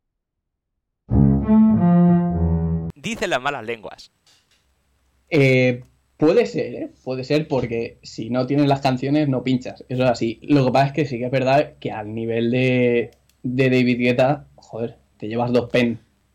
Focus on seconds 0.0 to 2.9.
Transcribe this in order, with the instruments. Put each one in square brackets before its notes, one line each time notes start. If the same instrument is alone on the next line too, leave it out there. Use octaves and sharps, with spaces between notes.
[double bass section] C#2
A3
F3
E2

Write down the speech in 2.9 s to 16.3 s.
Dicen las malas lenguas. Eh, puede ser, ¿eh? Puede ser porque si no tienes las canciones no pinchas. Eso es así. Lo que pasa es que sí que es verdad que al nivel de, de David Guetta, joder, te llevas dos pen,